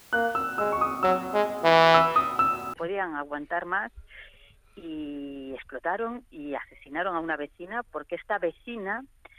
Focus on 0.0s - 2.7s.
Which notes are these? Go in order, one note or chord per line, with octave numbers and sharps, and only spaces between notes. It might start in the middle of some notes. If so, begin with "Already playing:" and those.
A#3 F#6
E6
G#3 E6
C#6
D#6
F#3 E6
G#3
E3
E6
D#6
E6